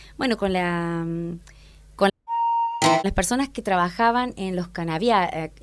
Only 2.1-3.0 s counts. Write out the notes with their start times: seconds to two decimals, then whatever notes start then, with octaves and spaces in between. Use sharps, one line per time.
2.28 A#5
2.82 D#3 E3 E4 G5 C6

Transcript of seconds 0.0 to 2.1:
bueno, con la mm, con